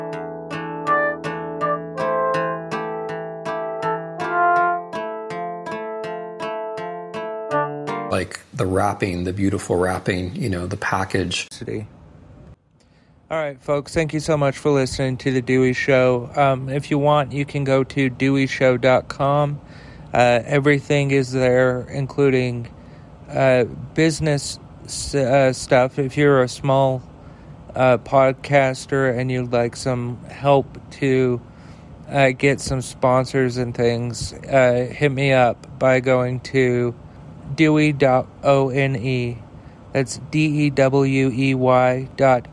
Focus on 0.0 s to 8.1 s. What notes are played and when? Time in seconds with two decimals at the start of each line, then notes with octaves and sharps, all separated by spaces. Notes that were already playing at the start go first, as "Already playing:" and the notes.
Already playing: E3 A3 D4
0.13 E2
0.51 E3 A3 D4
0.87 E2 D5
1.24 E3 A3 D4
1.61 E3 D5
1.97 A3 E4 G4 C5
2.34 E3
2.71 A3 E4 G4
3.09 E3
3.45 A3 E4 G4
3.82 E3 A4
4.20 A3 E4 F4 G4
4.56 F3
4.93 A3 E4
5.30 F3
5.66 E4
5.71 A3
6.04 F3
6.40 A3 E4
6.77 F3
7.14 A3 E4
7.50 D3 D4
7.87 G3 A#3 F4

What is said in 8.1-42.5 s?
like the wrapping, the beautiful wrapping, you know, the package. All right, folks, thank you so much for listening to The Dewey Show. Um, if you want, you can go to deweyshow.com. Uh, everything is there, including uh, business uh, stuff. If you're a small uh, podcaster and you'd like some help to uh, get some sponsors and things, uh, hit me up by going to dewey.one. That's D E W E Y dot